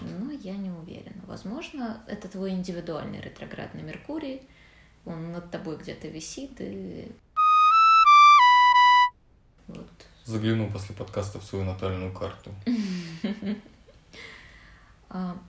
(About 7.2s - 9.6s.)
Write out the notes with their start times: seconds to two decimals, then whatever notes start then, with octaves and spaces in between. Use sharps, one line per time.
7.38 D#6
7.72 E6
8.06 D6
8.39 B5
8.74 B5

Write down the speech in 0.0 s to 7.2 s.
Но я не уверена. Возможно, это твой индивидуальный ретроградный Меркурий. Он над тобой где-то висит, и